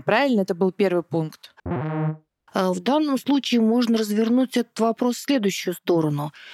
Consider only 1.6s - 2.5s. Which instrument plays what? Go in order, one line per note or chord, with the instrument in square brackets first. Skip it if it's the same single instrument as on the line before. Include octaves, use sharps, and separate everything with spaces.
[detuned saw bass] F2
F3
B2
D#3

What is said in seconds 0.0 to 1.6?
Правильно? Это был первый пункт.